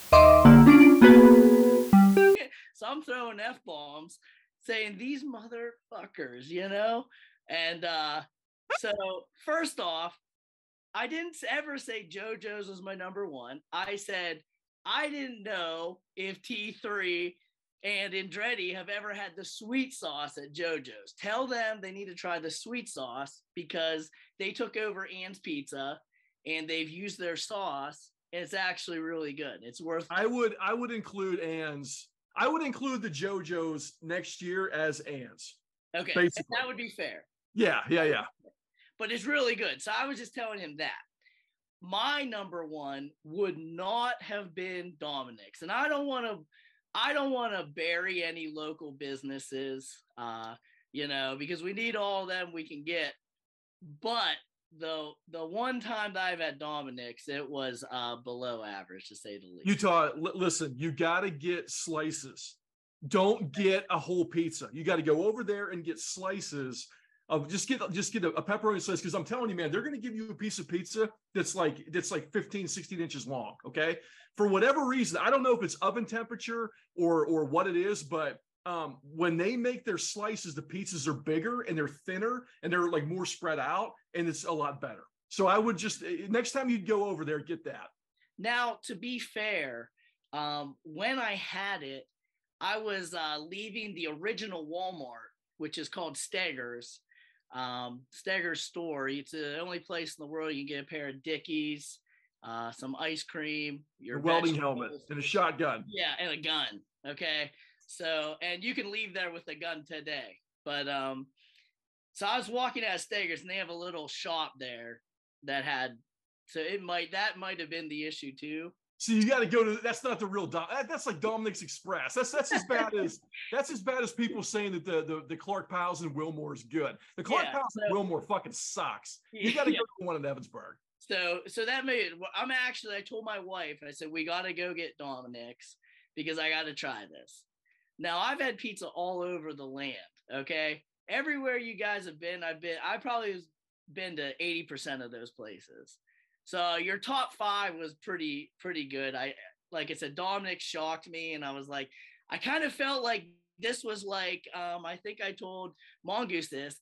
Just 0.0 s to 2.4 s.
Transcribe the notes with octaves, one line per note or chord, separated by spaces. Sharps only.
D#2 D#5 E5 C6 D6
A#1 D3 A#3 F#5 E6
C#4 D4 F4 D7
A#3 B3 F#4 G#4 B4
G3
G4